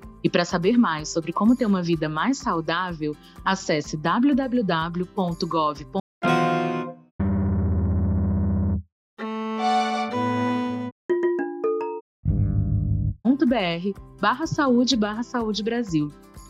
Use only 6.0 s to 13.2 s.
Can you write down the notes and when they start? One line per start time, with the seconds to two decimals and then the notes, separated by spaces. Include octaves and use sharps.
6.23 B1 D#3 E3 B3 F4 F#4 C5 F5
7.20 E2 G2 G3
9.18 A3
9.59 D5 F#5 D6
10.11 A2 B3 B4
11.10 F4
11.23 F4
11.39 D4
11.64 A4
11.81 A#5
12.25 D1 G#1 G2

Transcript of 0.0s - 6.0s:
E para saber mais sobre como ter uma vida mais saudável, acesse www.gov.br